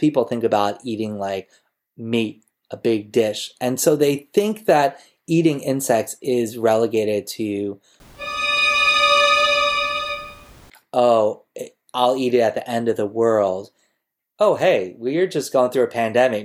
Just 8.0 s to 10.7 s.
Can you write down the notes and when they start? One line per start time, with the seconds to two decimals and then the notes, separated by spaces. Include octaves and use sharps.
8.23 D5 D#6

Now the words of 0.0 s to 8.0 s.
people think about eating like meat, a big dish. And so they think that eating insects is relegated to,